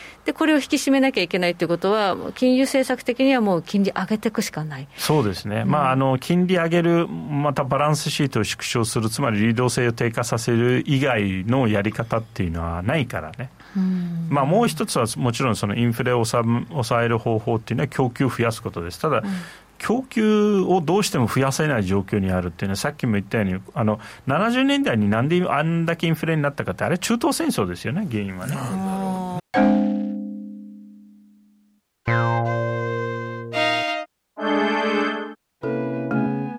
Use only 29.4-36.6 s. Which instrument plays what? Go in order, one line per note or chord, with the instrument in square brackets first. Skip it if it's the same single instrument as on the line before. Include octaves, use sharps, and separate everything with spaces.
[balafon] G#3 C4 D4 C5 F#5
[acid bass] A#2 [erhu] C5
[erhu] C5
[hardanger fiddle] D#4 F5 [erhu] D#5
[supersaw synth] G#3 A3 D4 G#4 A4 G6
[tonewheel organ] C3 C#4 E4 [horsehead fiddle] A#3 B4 [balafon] A4
[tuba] C#3 [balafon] A3 [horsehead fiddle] B3 G#5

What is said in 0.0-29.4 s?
でこれを引き締めなきゃいけないということは、金融政策的にはもう金利上げていくしかない。そうですね、うん、まあ、あの金利上げる、またバランスシートを縮小する、つまり流動性を低下させる以外のやり方っていうのはないからね。まあ、もう一つはもちろんそのインフレを抑える方法っていうのは供給を増やすことです。ただ、供給をどうしても増やせない状況にあるっていうのは、さっきも言ったように、あの70年代になんであんだけインフレになったかって、あれ、中東戦争ですよね、原因はね。